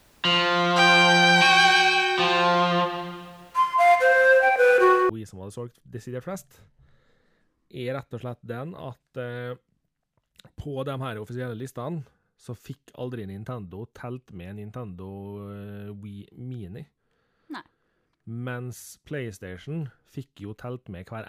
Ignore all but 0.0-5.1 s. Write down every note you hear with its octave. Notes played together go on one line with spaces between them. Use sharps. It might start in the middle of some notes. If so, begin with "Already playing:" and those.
F3
G5
F#4
F3
C6
F5
C5
G5
B4
F#4